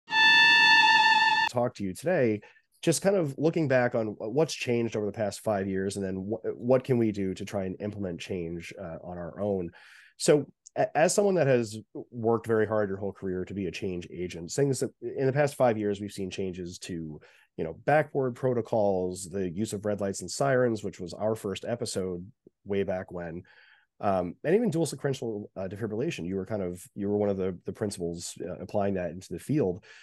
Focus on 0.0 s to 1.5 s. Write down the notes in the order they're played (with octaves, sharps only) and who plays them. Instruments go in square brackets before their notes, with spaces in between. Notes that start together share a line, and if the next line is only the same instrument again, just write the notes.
[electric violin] A5 A#5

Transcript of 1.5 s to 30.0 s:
talk to you today. Just kind of looking back on what's changed over the past five years, and then wh- what can we do to try and implement change uh, on our own. So as someone that has worked very hard your whole career to be a change agent, things that in the past five years we've seen changes to, you know, backboard protocols, the use of red lights and sirens, which was our first episode way back when, um, and even dual sequential uh, defibrillation. You were kind of you were one of the the principals uh, applying that into the field.